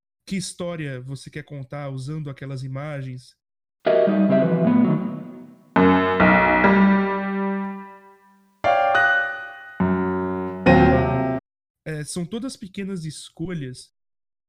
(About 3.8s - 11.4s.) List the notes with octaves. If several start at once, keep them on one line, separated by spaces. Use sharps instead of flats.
F#4 G4 A#4 D#5 E5
G3 D#4
C#3 C4 G4 C5 E5
E3 F3 F#4 B4
A2 B3
D#3 F#3
F#2
B1
G3
C#5 D5 F5 G5
D#6 F#6 A#6
F#2
D#1 F#3 C4 F4 A#6 D#7
C3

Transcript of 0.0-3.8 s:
que história você quer contar usando aquelas imagens.